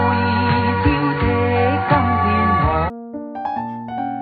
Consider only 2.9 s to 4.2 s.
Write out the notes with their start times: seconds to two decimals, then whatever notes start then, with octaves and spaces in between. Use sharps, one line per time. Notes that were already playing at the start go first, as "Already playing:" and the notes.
Already playing: A#3 F5
3.13 D4
3.35 G5
3.45 G#5
3.56 A#2 A5
3.88 F#5
3.97 C#4 G5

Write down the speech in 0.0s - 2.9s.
意招的今天我